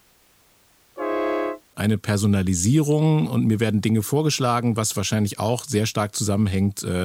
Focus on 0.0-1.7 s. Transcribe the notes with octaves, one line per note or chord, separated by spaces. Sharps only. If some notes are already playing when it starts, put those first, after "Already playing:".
D#4 F4 G#4 C5 C#5 E5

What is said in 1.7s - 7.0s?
eine Personalisierung und mir werden Dinge vorgeschlagen, was wahrscheinlich auch sehr stark zusammenhängt